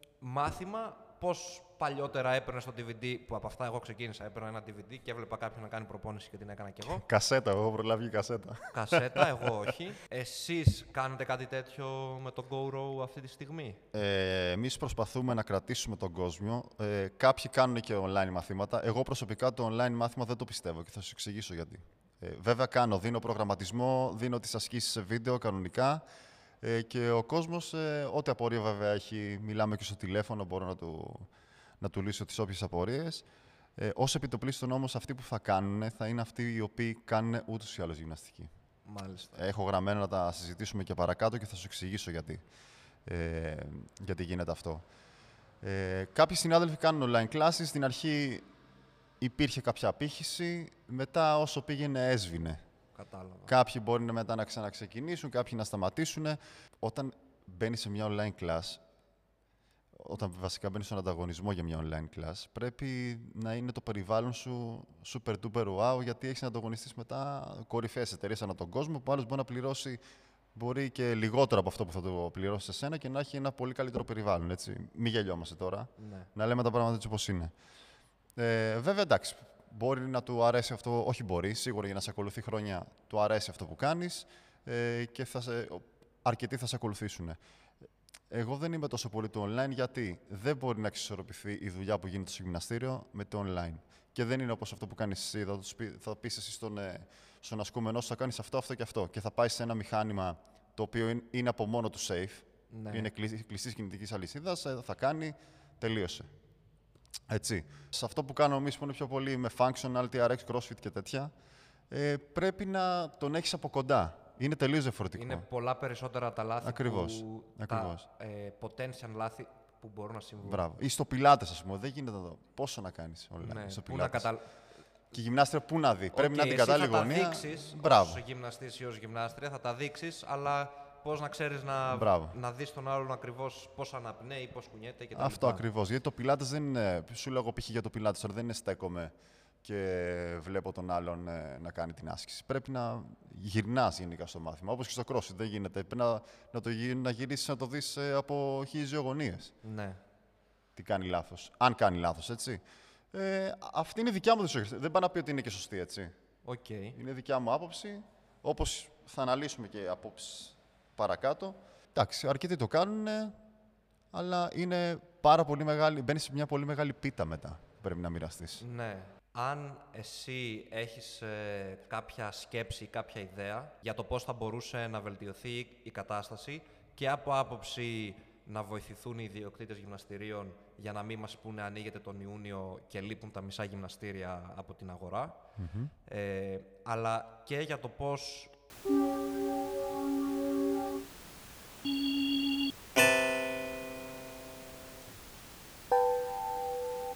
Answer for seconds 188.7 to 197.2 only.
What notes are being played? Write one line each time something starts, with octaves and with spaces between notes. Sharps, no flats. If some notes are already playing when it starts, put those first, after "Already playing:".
C#4 G4
C#4
C3 B4 A5
B4 G5 A5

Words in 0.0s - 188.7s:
μάθημα πώς παλιότερα έπαιρνε στο DVD που από αυτά εγώ ξεκίνησα έπαιρνα ένα DVD και έβλεπα κάποιον να κάνει προπόνηση και την έκανα κι εγώ. Κασέτα, εγώ έχω προλάβει κασέτα. Κασέτα, εγώ όχι. Εσείς κάνετε κάτι τέτοιο με το GoRo αυτή τη στιγμή; Ε, Εμείς προσπαθούμε να κρατήσουμε τον κόσμο. Ε, κάποιοι κάνουν και online μαθήματα. Εγώ προσωπικά το online μάθημα δεν το πιστεύω και θα σου εξηγήσω γιατί. Ε, βέβαια, κάνω, δίνω προγραμματισμό, δίνω τις ασκήσεις σε βίντεο κανονικά. Ε, και ο κόσμος, ε, ό,τι απορία βέβαια έχει, μιλάμε και στο τηλέφωνο, μπορώ να του, να του λύσω τις όποιες απορίες. Ε, Ω επιτοπλίστων όμως, αυτοί που θα κάνουν θα είναι αυτοί οι οποίοι κάνουν ούτως ή άλλως γυμναστική. Μάλιστα. Έχω γραμμένα να τα συζητήσουμε και παρακάτω και θα σου εξηγήσω γιατί, ε, γιατί γίνεται αυτό. Ε, κάποιοι συνάδελφοι κάνουν online classes. Στην αρχή υπήρχε κάποια απήχηση. Μετά όσο πήγαινε έσβηνε. Κατάλαβα. Κάποιοι μπορεί να μετά να ξαναξεκινήσουν, κάποιοι να σταματήσουν. Όταν μπαίνει σε μια online class, όταν βασικά μπαίνει στον ανταγωνισμό για μια online class, πρέπει να είναι το περιβάλλον σου super duper wow, γιατί έχεις να ανταγωνιστείς μετά κορυφαίες εταιρείες ανά τον κόσμο, που άλλος μπορεί να πληρώσει μπορεί και λιγότερο από αυτό που θα το πληρώσει σε σένα και να έχει ένα πολύ καλύτερο περιβάλλον. Έτσι. Μην γελιόμαστε τώρα. Ναι. Να λέμε τα πράγματα έτσι όπως είναι. Ε, βέβαια, εντάξει, μπορεί να του αρέσει αυτό, όχι μπορεί, σίγουρα για να σε ακολουθεί χρόνια του αρέσει αυτό που κάνεις ε, και θα σε, αρκετοί θα σε ακολουθήσουν. Εγώ δεν είμαι τόσο πολύ το online γιατί δεν μπορεί να εξισορροπηθεί η δουλειά που γίνεται στο γυμναστήριο με το online. Και δεν είναι όπως αυτό που κάνεις εσύ. Θα, πει, θα πεις εσύ στον, ε, στον ασκούμενό σου, θα κάνεις αυτό, αυτό και αυτό. Και θα πάει σε ένα μηχάνημα το οποίο είναι από μόνο του safe. Ναι. Είναι κλειστής κινητικής αλυσίδας. Ε, θα κάνει, τελείωσε. Έτσι. Σε αυτό που κάνω εμείς που είναι πιο πολύ με functional, TRX, crossfit και τέτοια, ε, πρέπει να τον έχεις από κοντά. Είναι τελείως διαφορετικό. Είναι πολλά περισσότερα τα λάθη Ακριβώς. που. Ακριβώς. Τα ε, potential λάθη που μπορούν να συμβούν. Μπράβο. Ή στο πιλάτες, ας πούμε. Δεν γίνεται εδώ. Πόσο να κάνεις όλα ναι. στο Πού να πιλάτες. κατα... Και η γυμνάστρια πού να δει. Okay, Πρέπει να την κατάλληλη γωνία. Θα τα δείξεις ως γυμναστής ή ως γυμνάστρια, θα τα δείξεις, αλλά πώς να ξέρεις να, να δεις τον άλλον ακριβώς πώς αναπνέει, πώς κουνιέται κτλ. Αυτό ακριβώς. Γιατί το πιλάτες δεν είναι. Σου λέω π.χ. για το πιλάτες τώρα δεν είναι στέκομαι και βλέπω τον άλλον ε, να κάνει την άσκηση. Πρέπει να γυρνάς γενικά στο μάθημα. Όπως και στο CrossFit δεν γίνεται. Πρέπει να, να, το, να γυρίσεις να το δεις ε, από χίλιε γωνίε. Ναι. Τι κάνει λάθος. Αν κάνει λάθος, έτσι. Ε, αυτή είναι η δικιά μου δυσοχή. Δεν πάω να πει ότι είναι και σωστή, έτσι. Okay. Είναι δικιά μου άποψη. Όπως θα αναλύσουμε και απόψεις παρακάτω. Εντάξει, αρκετοί το κάνουν, αλλά είναι πάρα πολύ μεγάλη. Μπαίνεις σε μια πολύ μεγάλη πίτα μετά που πρέπει να μοιραστείς. Ναι. Αν εσύ έχεις ε, κάποια σκέψη, κάποια ιδέα για το πώς θα μπορούσε να βελτιωθεί η κατάσταση και από άποψη να βοηθηθούν οι ιδιοκτήτες γυμναστηρίων για να μην μας πούνε ανοίγεται τον Ιούνιο και λείπουν τα μισά γυμναστήρια από την αγορα ε, αλλά και για το πώς